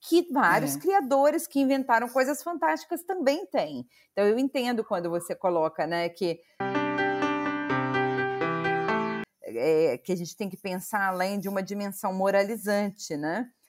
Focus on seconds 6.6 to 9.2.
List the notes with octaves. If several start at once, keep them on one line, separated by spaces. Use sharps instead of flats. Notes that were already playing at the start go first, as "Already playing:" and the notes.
Already playing: C3 G3 G4
D4
G4
D4
D4
C3
G4
G4
E3
G4
A3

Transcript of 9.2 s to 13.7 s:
é, que a gente tem que pensar além de uma dimensão moralizante, né?